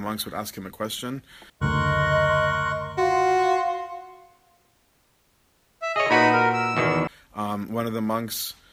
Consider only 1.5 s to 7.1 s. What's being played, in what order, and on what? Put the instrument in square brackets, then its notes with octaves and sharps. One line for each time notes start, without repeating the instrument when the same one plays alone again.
[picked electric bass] F#1 D2 A3 [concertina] A#4 C#6 F#6 [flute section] D#5 C6
[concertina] F4 [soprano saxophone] F#4 [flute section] F5 C6
[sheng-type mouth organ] E5
[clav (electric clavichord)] G#4 C#5 [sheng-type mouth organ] D#5
[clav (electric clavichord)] A#2 F#4 B4 [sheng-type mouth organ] D#4 B5
[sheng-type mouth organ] A#4
E6
[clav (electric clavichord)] E2 B2 D#3